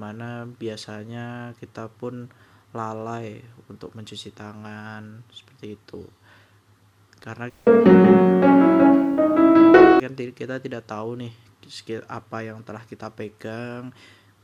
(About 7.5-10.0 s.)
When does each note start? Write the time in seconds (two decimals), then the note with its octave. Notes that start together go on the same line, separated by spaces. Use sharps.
7.67 A#3
7.86 F#3
8.04 F#3
8.42 C#4
8.61 E4
8.80 C#4
9.18 D#4
9.36 E4
9.55 E4
9.74 F#4